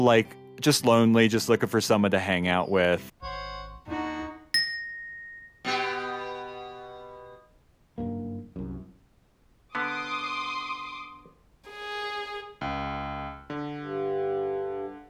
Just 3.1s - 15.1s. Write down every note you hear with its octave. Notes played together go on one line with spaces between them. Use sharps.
G#1 C5 C#5 F#5
D#2 D3 D#4 F#4
A#6
B2 B3 G4
F#1 G2 A#3
C2 F#2
D3 B3 C6 D6 D#6
G#4
C#2
D3
G2